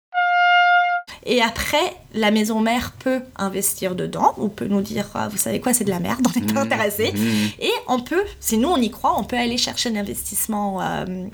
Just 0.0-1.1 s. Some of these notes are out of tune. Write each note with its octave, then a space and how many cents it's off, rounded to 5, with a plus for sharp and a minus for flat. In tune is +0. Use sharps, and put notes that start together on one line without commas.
F5 +25